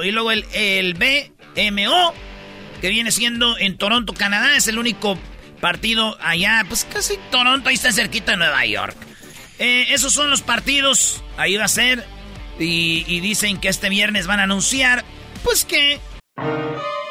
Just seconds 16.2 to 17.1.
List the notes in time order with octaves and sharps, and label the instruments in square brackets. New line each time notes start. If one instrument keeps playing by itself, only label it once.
[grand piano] G1 C2 D#3 [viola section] D4 D#4 A#4
[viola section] D5 D#5 C6 [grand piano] D#6